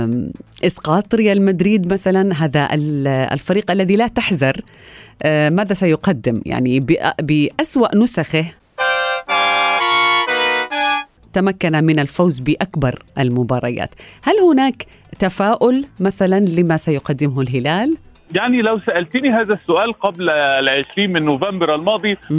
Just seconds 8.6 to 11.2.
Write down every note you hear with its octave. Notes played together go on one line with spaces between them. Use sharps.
C5 D5 F5 G5
G3 D4 C5 F5 G#5 D6
F4 A#4 A5 B5 C#6
A#3 D#4 F#4 B4
D4 G#5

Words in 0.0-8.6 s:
إسقاط ريال مدريد مثلا؟ هذا الفريق الذي لا تحزر ماذا سيقدم؟ يعني بأسوأ نسخه